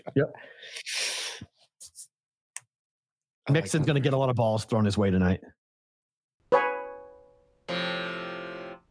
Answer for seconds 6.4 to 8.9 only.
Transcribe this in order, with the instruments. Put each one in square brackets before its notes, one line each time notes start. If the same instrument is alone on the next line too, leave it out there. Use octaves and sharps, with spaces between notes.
[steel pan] B4 C#5 G#5
[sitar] A2 C3 F3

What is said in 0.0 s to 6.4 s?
Yep. I Mixon's him. going to get a lot of balls thrown his way tonight.